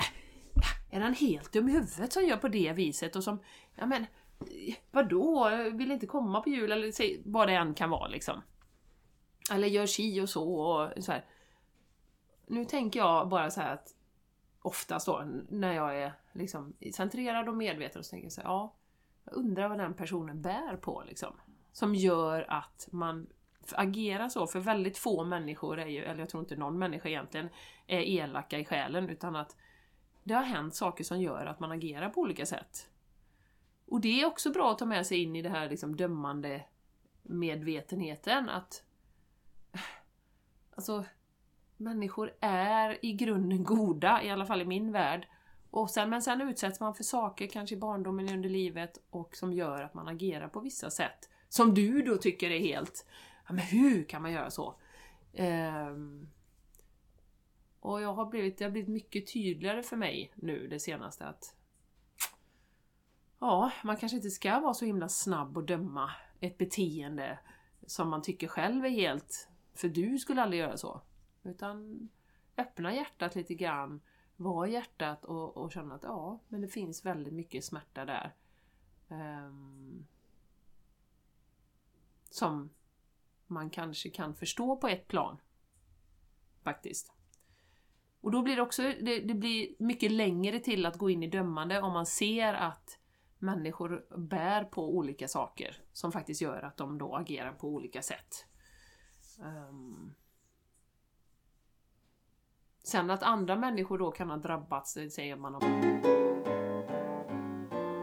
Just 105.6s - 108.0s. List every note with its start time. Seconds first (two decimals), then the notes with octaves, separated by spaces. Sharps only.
105.61 A2 G#3 C#4 F4 G#4
105.82 F4 G#4
106.03 D2 D3 F#3 A3 C#4 G#4 B4
106.45 G#2 G#3 B3 D4
106.87 F2 D3 G#3 B3 D4
107.28 G#2 F#3 C#4
107.71 F#2 F3 B3 D4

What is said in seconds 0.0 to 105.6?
äh, är han helt dum i huvudet som gör på det viset och som, ja men vadå, vill inte komma på jul eller vad det än kan vara liksom. Eller gör si och så och så här. Nu tänker jag bara så att oftast då när jag är liksom centrerad och medveten så tänker jag så här, ja, jag undrar vad den personen bär på liksom. Som gör att man agerar så, för väldigt få människor är ju, eller jag tror inte någon människa egentligen, är elaka i själen utan att det har hänt saker som gör att man agerar på olika sätt. Och det är också bra att ta med sig in i det här liksom dömande medvetenheten att Alltså Människor är i grunden goda, i alla fall i min värld. Och sen, men sen utsätts man för saker, kanske i barndomen under livet, och som gör att man agerar på vissa sätt. Som du då tycker är helt... Ja, men hur kan man göra så? Um, och jag har blivit, det har blivit mycket tydligare för mig nu det senaste att Ja, man kanske inte ska vara så himla snabb och döma ett beteende som man tycker själv är helt... För du skulle aldrig göra så. Utan öppna hjärtat lite grann, var hjärtat och, och känna att ja, men det finns väldigt mycket smärta där. Um, som man kanske kan förstå på ett plan. Faktiskt. Och då blir det också, det, det, blir mycket längre till att gå in i dömande om man ser att människor bär på olika saker som faktiskt gör att de då agerar på olika sätt. Um. Sen att andra människor då kan ha drabbats, säg om man har